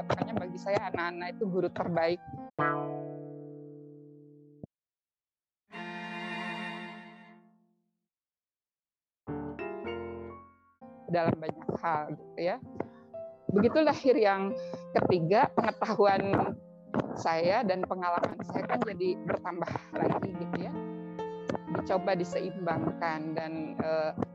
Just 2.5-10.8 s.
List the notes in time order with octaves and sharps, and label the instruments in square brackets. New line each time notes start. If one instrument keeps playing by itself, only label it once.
[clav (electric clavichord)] D3 E4 B4 D#5 F#5
[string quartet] F3 G#3 A3 F4 A#5
[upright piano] D#1 D3 D4
G3 E4 F4 G#4 A#6 E7
F1 F4 A#4 C#7 F7
C#6